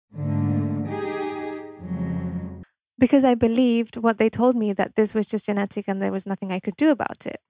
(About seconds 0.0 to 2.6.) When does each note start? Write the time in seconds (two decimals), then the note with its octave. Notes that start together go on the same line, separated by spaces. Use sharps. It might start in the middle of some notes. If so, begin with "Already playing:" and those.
0.13 G#2 D3 A3 A#3
0.86 D#4 G4 G#4
1.80 F2 C#3 F#3 G#3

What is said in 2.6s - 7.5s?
because I believed what they told me that this was just genetic and there was nothing I could do about it.